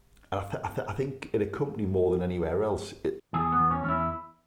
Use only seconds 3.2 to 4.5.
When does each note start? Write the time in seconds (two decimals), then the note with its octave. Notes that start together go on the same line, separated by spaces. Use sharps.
3.33 E2 G#4
3.52 B3
3.58 E2
3.71 C#4
3.83 E2 C#4
3.89 E4